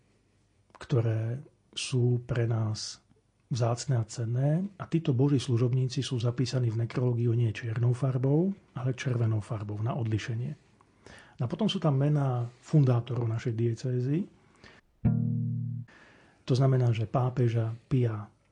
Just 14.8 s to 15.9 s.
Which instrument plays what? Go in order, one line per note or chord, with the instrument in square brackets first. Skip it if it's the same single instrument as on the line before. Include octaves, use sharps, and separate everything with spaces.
[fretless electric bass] A#2 D#3 G3 A#3